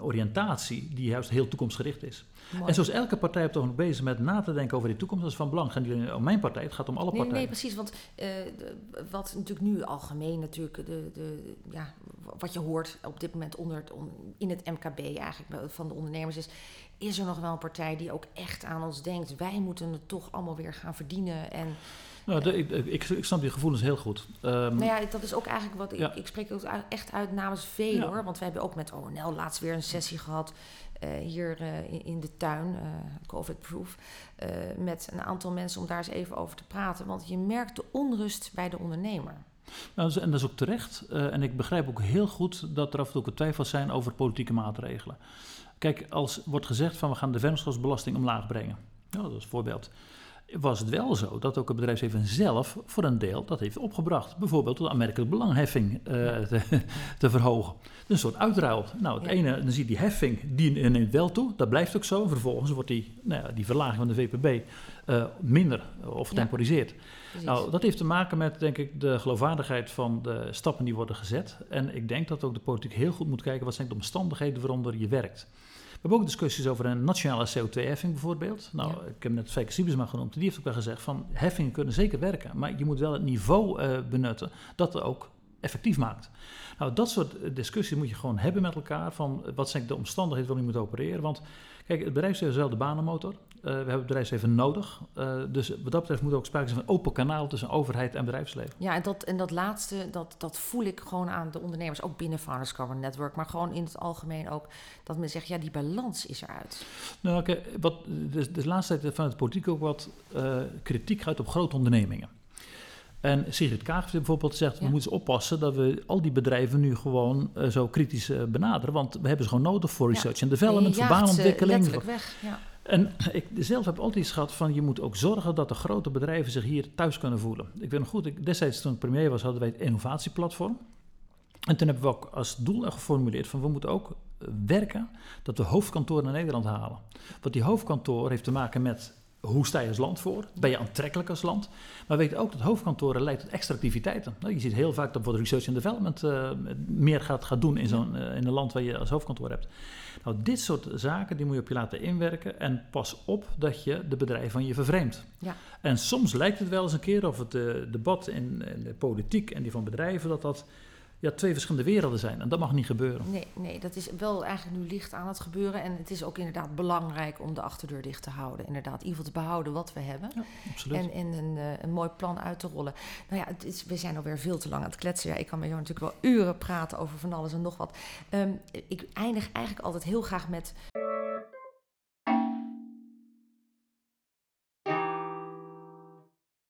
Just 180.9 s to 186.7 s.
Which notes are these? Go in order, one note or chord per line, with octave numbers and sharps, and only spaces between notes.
A3 C#5 D5 E5
C5
A#3 C#4 D#4 E5 F#5 G5
E3 D#4 G4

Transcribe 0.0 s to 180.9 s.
oriëntatie die juist heel toekomstgericht is. Mooi. En zoals elke partij toch nog bezig met na te denken over die toekomst, dat is van belang. Het gaat niet om mijn partij, het gaat om alle nee, partijen. Nee, precies. Want uh, de, wat natuurlijk nu algemeen natuurlijk, de, de, ja, wat je hoort op dit moment onder, in het MKB eigenlijk van de ondernemers is, is er nog wel een partij die ook echt aan ons denkt. Wij moeten het toch allemaal weer gaan verdienen en... Nou, de, ik, ik, ik, snap die gevoelens heel goed. Um, nou ja, dat is ook eigenlijk wat ik, ja. ik spreek ook echt uit namens velen Ja. hoor. Want we hebben ook met ONL laatst weer een sessie gehad uh, hier uh, in, de tuin, uh, COVID-proof, met een aantal mensen om daar eens even over te praten. Want je merkt de onrust bij de ondernemer. Nou, en dat is ook terecht. en ik begrijp ook heel goed dat er af en toe twijfels zijn over politieke maatregelen. Kijk, als wordt gezegd van we gaan de vennootschapsbelasting omlaag brengen. Ja, dat is een voorbeeld was het wel zo dat ook het bedrijfsleven zelf voor een deel dat heeft opgebracht. Bijvoorbeeld door de aanmerkelijk belangheffing uh, te, te, verhogen. Een soort uitruil. Nou, het ja. ene, dan zie je die heffing, die neemt wel toe. Dat blijft ook zo. Vervolgens wordt die, nou ja, die verlaging van de VPB uh, minder of getemporiseerd. Ja, nou, dat heeft te maken met, denk ik, de geloofwaardigheid van de stappen die worden gezet. En ik denk dat ook de politiek heel goed moet kijken wat zijn de omstandigheden waaronder je werkt. Hebben ook discussies over een nationale CO2-heffing bijvoorbeeld. Nou, ik heb net Feke Siebesma genoemd. Die heeft ook wel gezegd van heffingen kunnen zeker werken. Maar je moet wel het niveau uh, benutten dat het ook effectief maakt. Nou, dat soort discussies moet je gewoon hebben met elkaar. Van wat zijn de omstandigheden waarin je moet opereren. Want kijk, het bedrijfsleven is wel de banenmotor. Uh, we hebben het bedrijfsleven nodig. Uh, dus wat dat betreft moet er ook sprake zijn van open kanaal tussen overheid en bedrijfsleven. Ja, en dat, en dat laatste, dat, dat voel ik gewoon aan de ondernemers, ook binnen Founders Carbon Network, maar gewoon in het algemeen ook, dat men zegt, ja, die balans is eruit. Nou, oké, wat de, de laatste tijd van het politiek ook wat uh, kritiek uit op grote ondernemingen. En Sigrid Kaag bijvoorbeeld zegt, we moeten oppassen dat we al die bedrijven nu gewoon uh, zo kritisch uh, benaderen. Want we hebben ze gewoon nodig voor research en development, voor baanontwikkeling. Voor... weg, ja. En ik zelf heb altijd schat van je moet ook zorgen dat de grote bedrijven zich hier thuis kunnen voelen. Ik weet nog goed, ik, destijds toen ik premier was hadden wij het innovatieplatform. En toen hebben we ook als doel geformuleerd van we moeten ook werken dat we hoofdkantoren naar Nederland halen. Want die hoofdkantoor heeft te maken met hoe sta je als land voor? Ben je aantrekkelijk als land? Maar weet ook dat hoofdkantoren leidt tot extra activiteiten. Nou, je ziet heel vaak dat bijvoorbeeld research and development uh, meer gaat, gaat doen in, zo'n, uh, in een land waar je als hoofdkantoor hebt. Nou, dit soort zaken die moet je op je laten inwerken en pas op dat je de bedrijven van je vervreemdt. Ja. En soms lijkt het wel eens een keer of het uh, debat in, in de politiek en die van bedrijven dat dat ja, twee verschillende werelden zijn. En dat mag niet gebeuren. Nee, nee, dat is wel eigenlijk nu licht aan het gebeuren. En het is ook inderdaad belangrijk om de achterdeur dicht te houden. Inderdaad, in ieder geval te behouden wat we hebben. Ja, absoluut. En, en een, uh, een mooi plan uit te rollen. Nou ja, het is, we zijn alweer veel te lang aan het kletsen. Ja, ik kan met jou natuurlijk wel uren praten over van alles en nog wat. Um, ik eindig eigenlijk altijd heel graag met